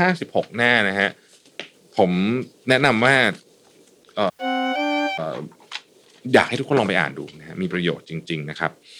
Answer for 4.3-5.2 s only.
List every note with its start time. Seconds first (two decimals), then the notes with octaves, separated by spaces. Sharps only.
4.41 C4 F#5
4.75 D4 G5